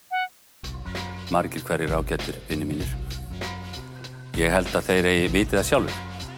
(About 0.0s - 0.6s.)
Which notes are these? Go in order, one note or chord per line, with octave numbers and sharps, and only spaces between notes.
F#5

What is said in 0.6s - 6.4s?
margir hverjir ágættir vinni mínir. Ég held að þeir eigi vitið það sjálfur.